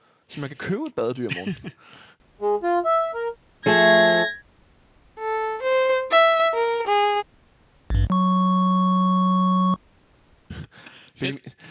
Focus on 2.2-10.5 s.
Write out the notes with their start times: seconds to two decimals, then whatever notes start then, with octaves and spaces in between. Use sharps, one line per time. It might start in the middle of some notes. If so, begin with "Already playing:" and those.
2.41 G#3
2.63 F4
2.85 E5
3.14 A#4
3.66 F3 A3 G#4 G#6 A#6
5.19 A4
5.62 C5
6.11 E5
6.54 A#4
6.87 G#4
7.90 A1 G2
8.10 F#3 C#6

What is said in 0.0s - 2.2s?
Så man kan købe et badedyr i morgen.